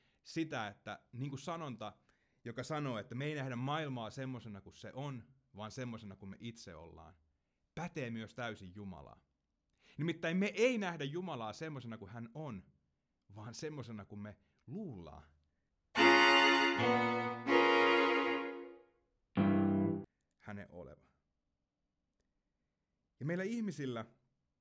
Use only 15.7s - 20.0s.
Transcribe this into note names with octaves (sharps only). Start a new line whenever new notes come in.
C#4 F4 G#4 A5 A#5 F#6
A#2 B3
C#4 F4 G#4 A#4 B4
G2 E3